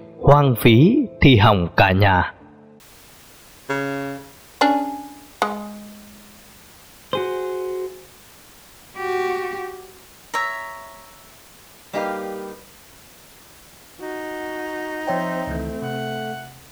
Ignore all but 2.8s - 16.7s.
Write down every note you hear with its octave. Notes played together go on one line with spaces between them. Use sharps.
C#3
C#4 D4 G#4
G#3
F#4 G#4 C5
F#4 G4
C#5 E5 A#5
G3 A#3 D#4 G4 B4 F5
D#4 F#4
F3 C4 C5 C#5 E5 G5
C#2 D#3 E3 A3
C3 F#5